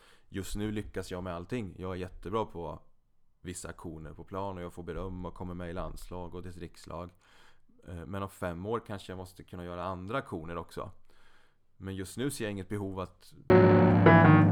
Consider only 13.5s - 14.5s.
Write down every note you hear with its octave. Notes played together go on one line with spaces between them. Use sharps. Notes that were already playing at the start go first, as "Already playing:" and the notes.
Already playing: G#2 F3 F#3 A#3 D4 F4
E3
D#3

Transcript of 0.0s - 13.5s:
just nu lyckas jag med allting. Jag är jättebra på vissa aktioner på plan och jag får beröm och kommer med i landslag och distriktslag. rikslag. Eh, men om fem år kanske jag måste kunna göra andra aktioner också. Men just nu ser jag inget behov att